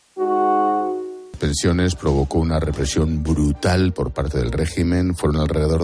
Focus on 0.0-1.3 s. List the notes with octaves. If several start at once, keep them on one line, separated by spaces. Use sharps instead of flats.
G#2 F#4